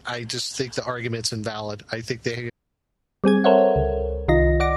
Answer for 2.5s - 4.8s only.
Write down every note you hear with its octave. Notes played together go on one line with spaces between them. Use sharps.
G3 C4 G#4 G#6
A4 A#4 C5 C#5 E5 F#5
C#2
C2 D#3 F4 D#5 A#6
D5 F#5 D6 A#6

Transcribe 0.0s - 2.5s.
I just think the argument's invalid. I think they